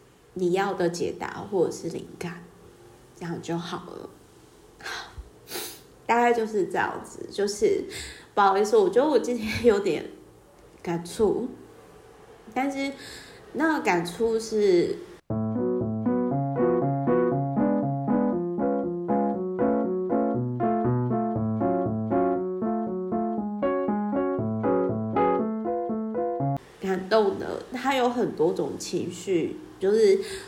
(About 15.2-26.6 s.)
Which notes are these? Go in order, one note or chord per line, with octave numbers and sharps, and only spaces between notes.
A2
F#3 B3
A2
F#3 B3
C#3
F3 B3 F#4 B4
C#3
F3 B3 F#4 B4
C#3
G#3 B3 D4
C#3
G#3 B3 D4
F3
G#3 C#4 F4 B4
F3
G#3 C#4 F4 B4
F#3
A3 C#4 F4 B4
F#3
A3 C#4 F4 B4
B2
A3 F4
B2
A3 F4
A2
F#3 C#4 F4
A2
F#3 C#4 F4
F#3
A3 F4
F#3
A3 F4
G#3
C#4 F#4 C#5
G#3
C#4 F#4 C#5
A2
F#3 C#4 G#4 B4
A2
F#3 C#4 G#4 B4
A3
F4 B4
A3
F4 B4
C#3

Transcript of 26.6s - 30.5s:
感动的，它有很多种情绪，就是